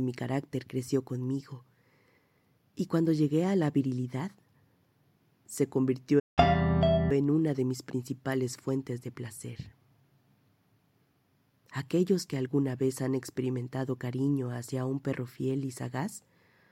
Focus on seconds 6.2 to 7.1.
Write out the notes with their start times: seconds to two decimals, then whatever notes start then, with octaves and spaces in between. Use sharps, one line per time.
6.39 E2 C3 G3 F5
6.83 E5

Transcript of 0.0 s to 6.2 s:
mi carácter creció conmigo, y cuando llegué a la virilidad, se convirtió